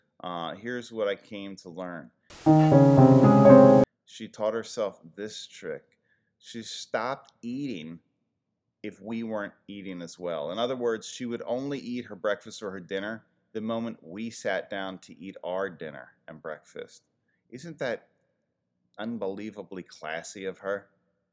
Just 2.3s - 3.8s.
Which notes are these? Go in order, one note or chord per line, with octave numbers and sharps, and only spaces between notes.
D#3 D#4
C#3 C#4
C3 C4
G#3 G#4
C#5
C4 C5